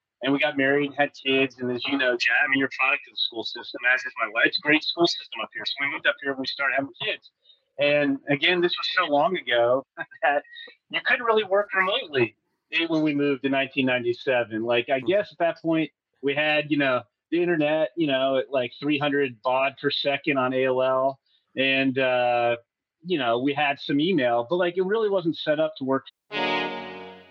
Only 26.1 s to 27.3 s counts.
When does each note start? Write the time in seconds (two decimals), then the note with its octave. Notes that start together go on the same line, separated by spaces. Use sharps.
26.32 D3 F#3 G#3 A#3
26.74 F#2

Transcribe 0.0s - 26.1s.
and we got married and had kids. And as you know, Jack, I mean, you're a product of the school system, as is my wife. It's a great school system up here. So we moved up here and we started having kids. And again, this was so long ago that you couldn't really work remotely when we moved in 1997. Like, I guess at that point, we had, you know, the internet, you know, at like 300 baud per second on AOL. And, uh, you know, we had some email, but like it really wasn't set up to work